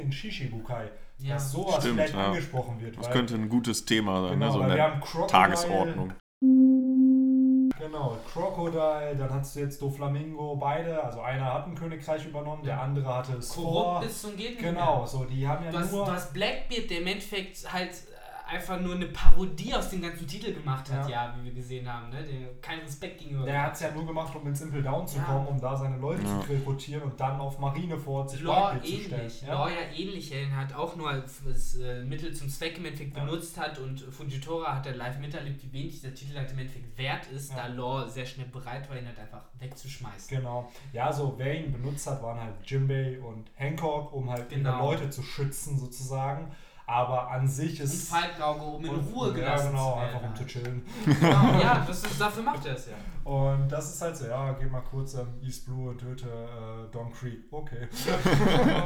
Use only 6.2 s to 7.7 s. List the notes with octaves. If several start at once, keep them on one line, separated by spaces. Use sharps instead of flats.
C4
C4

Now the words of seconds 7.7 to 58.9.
Genau, Crocodile, dann hast du jetzt Doflamingo, beide, also einer hat ein Königreich übernommen, der andere hatte es vor. bis zum Geht Genau, so, die haben ja du hast, nur... Du hast Blackbeard, der im Endeffekt halt einfach nur eine Parodie aus dem ganzen Titel gemacht hat, ja, ja wie wir gesehen haben, ne? Der keinen Respekt gegenüber. Der hat es ja nur gemacht, um in Simple Down zu ja. kommen, um da seine Leute ja. zu rekrutieren und dann auf Marineford sich Law ähnlich. zu stellen. Ja? Law ja ähnlich, er hat auch nur das äh, Mittel zum Zweck im Endeffekt benutzt hat und Fujitora hat er live miterlebt, wie wenig dieser Titel halt im Endeffekt wert ist, da Law sehr schnell bereit war, ihn halt einfach wegzuschmeißen. Genau. Ja, so wer ihn benutzt hat, waren halt Jimbei und Hancock, um halt genau. Leute zu schützen sozusagen. Aber an sich ist. Und Falkauge, um in Ruhe gelassen Ja, genau, einfach um zu chillen. Genau, ja, das ist, dafür macht er es ja. Und das ist halt so, ja, geh mal kurz am East Blue und töte äh, Don Creek. Okay.